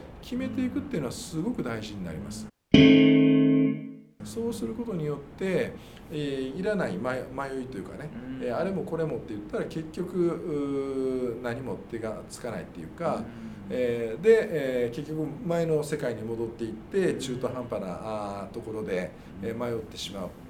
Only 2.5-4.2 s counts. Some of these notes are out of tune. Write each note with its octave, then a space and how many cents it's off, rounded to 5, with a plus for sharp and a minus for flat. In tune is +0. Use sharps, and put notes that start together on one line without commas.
D#3 -15 A3 -15 C4 +45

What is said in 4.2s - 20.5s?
そうすることによって、えーいらない迷迷いというかね、うん。えーあれもこれもって言ったら結局何も手がつかないっていうか、えーで、えー結局前の世界に戻っていって中途半端なところで、えー迷ってしまう。